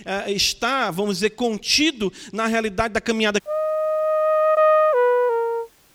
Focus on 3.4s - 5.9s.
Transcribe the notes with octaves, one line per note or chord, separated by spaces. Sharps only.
D#5
D#5
B4
A#4